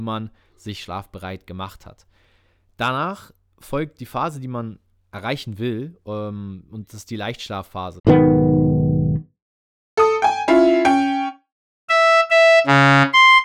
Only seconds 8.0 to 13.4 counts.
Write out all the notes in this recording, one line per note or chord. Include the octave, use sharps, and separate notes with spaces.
B1 G#2 D#3 B3
A4 D#6
G5 G#5
C#4 E4 F4
C#4 G5
E5
E5
C#3
C6